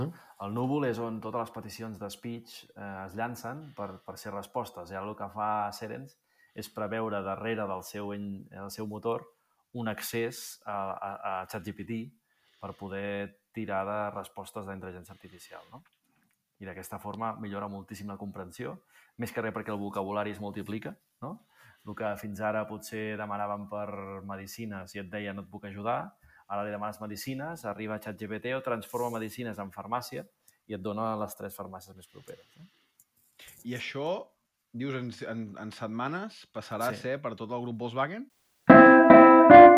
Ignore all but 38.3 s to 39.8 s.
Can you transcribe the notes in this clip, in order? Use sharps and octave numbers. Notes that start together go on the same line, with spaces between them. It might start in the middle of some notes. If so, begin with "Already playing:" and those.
C4 E4
C4 E4
D4 F4